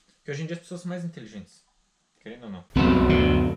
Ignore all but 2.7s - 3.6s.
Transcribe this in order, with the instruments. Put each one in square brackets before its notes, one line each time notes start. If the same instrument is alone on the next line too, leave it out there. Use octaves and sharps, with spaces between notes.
[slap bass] C2 C3 [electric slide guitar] F#2 F#3 B3 F#4 A4
[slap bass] D2 D3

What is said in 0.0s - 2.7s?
Porque hoje em dia as pessoas são mais inteligentes. Querendo ou não.